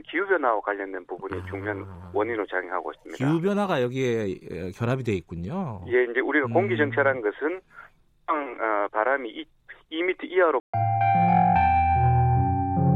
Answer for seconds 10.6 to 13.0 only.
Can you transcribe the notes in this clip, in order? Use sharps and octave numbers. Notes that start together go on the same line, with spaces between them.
A2 F5 G5
F5 G5
F3
F#5 G#5
E2 G5 A5
B2
F#2
C#3 F3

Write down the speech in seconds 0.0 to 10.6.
기후 변화와 관련된 부분이 아. 중요한 원인으로 작용하고 있습니다. 기후 변화가 여기에 결합이 돼 있군요. 예, 이제 우리가 음. 공기 정체라는 것은 어, 바람이 2, m 이하로